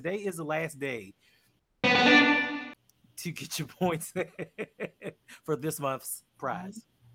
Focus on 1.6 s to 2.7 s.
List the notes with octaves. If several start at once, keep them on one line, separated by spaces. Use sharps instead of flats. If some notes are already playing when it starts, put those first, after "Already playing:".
B3
B3
D4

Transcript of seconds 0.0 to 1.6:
Today is the last day